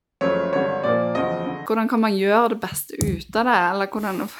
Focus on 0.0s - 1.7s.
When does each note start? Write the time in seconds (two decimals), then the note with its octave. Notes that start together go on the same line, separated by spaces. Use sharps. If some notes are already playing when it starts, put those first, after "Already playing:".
0.21 F#1 F#2 C#3 F3 A3 C#5
0.53 G#1 G2 D3 G3 C#5
0.83 A#2 F3 A#3 D5
1.15 F#1 E2 C#3 F3 D#5
1.46 D3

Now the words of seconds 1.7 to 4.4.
Hvordan kan man gjøre det beste ut av det? Eller hvordan